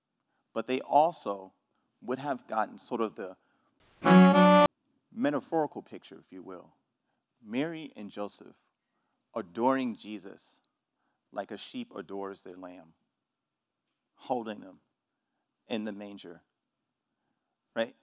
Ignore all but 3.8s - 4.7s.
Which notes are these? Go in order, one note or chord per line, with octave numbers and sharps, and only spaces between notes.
E3 F#3 C#4
F#3 D4